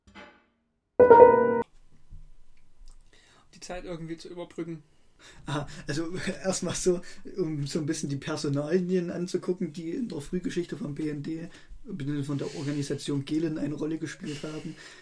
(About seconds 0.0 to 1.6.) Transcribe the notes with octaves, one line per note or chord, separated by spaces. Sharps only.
B4
A#4
B4